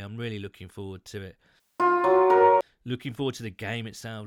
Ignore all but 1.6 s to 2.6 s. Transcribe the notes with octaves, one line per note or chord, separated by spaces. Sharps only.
F4
F#3
A#4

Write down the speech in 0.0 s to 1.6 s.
I'm really looking forward to it.